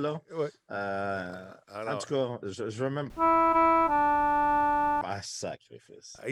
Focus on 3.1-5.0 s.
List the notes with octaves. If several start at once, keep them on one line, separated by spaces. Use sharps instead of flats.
E4
E4
D4